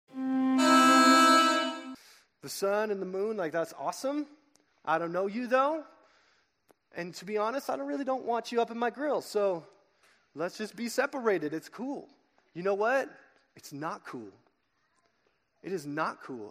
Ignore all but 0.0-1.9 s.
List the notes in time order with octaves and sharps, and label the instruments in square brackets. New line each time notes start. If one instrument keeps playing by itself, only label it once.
[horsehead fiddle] C4
[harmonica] D#4 E4